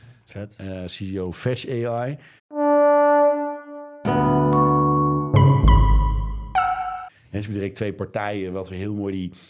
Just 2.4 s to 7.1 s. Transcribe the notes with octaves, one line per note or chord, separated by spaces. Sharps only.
D4
D2 B3
C#6
G#2 C#3 B5
G#1 B5
F#5 E6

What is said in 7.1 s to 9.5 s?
ze hebben direct twee partijen, wat weer heel mooi die